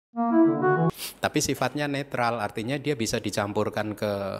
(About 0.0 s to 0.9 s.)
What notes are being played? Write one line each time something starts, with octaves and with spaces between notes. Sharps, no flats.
A#3
E4
D3
F#4
E3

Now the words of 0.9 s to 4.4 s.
Tapi sifatnya netral artinya dia bisa dicampurkan ke